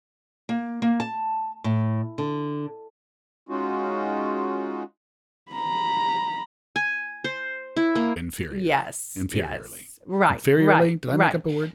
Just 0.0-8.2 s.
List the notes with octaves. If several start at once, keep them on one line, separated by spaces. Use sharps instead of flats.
A#3
A#3
A5
A2
D3
G#3 C#4 D#4 F4 F#4
A#5 B5
G#5
C5
E4
A#3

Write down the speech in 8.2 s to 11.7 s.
inferior. Yes. Inferiorly. yes. Right. Inferiorly? Right, Did I make up a word?